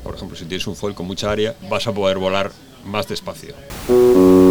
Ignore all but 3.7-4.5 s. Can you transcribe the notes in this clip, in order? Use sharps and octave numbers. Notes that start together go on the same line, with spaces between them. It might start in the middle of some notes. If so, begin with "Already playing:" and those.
B2
F#2